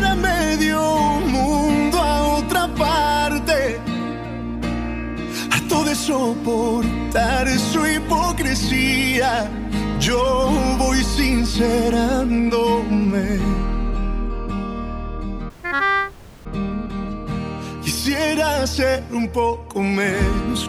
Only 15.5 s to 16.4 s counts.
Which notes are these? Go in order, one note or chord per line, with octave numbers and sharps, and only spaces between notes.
F4
C#4
G4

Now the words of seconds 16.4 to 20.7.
Quisiera ser un poco menos